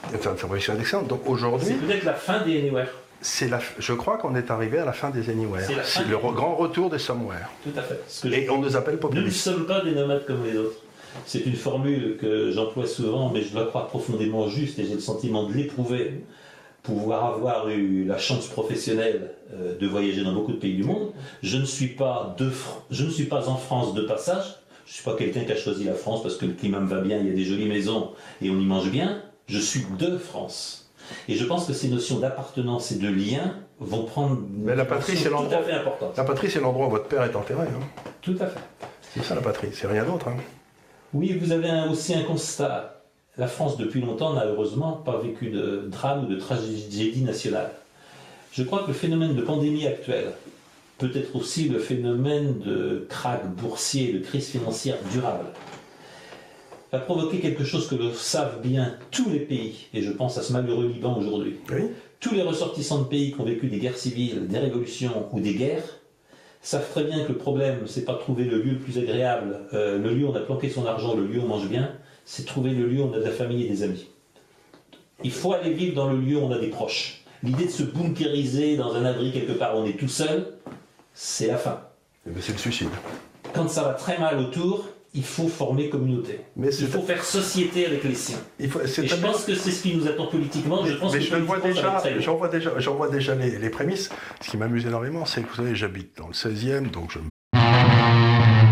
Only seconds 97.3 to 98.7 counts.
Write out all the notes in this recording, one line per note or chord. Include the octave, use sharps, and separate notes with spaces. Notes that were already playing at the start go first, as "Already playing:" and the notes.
B2
A#2
B2
B2
A#2
A#2
A2